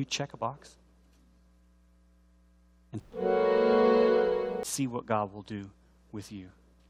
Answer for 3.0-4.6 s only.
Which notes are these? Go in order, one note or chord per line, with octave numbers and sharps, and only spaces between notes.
F#3 G#3 A#3 F#4 A4 B4